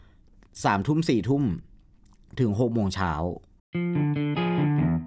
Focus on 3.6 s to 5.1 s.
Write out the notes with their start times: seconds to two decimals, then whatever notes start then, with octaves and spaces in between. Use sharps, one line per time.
3.75 F3
3.95 D3
4.16 D3
4.37 F3 G#4
4.58 D3
4.78 E2